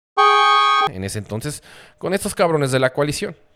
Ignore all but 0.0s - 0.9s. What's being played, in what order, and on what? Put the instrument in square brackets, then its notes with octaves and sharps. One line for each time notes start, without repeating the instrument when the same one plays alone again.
[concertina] G#4 G5 C#6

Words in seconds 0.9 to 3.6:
en ese entonces con estos cabrones de la coalición.